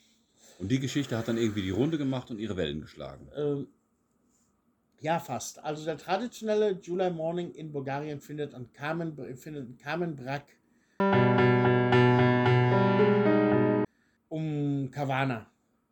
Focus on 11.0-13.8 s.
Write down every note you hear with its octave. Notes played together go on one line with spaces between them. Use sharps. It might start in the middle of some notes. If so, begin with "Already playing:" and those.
Already playing: G3
B2
B2
B2
B2
B2
B2
G3
G#3
D#4
B2